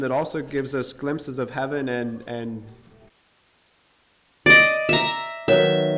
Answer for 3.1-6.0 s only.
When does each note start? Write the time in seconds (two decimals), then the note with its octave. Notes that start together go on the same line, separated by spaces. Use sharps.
4.46 D5 D#5
4.89 E5 A#5
5.48 D#3 F#3 B3 E5